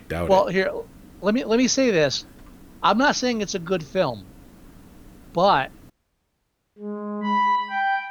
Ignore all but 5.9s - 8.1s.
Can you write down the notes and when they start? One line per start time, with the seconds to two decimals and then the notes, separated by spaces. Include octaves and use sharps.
6.78 G#3
7.23 B5
7.70 G5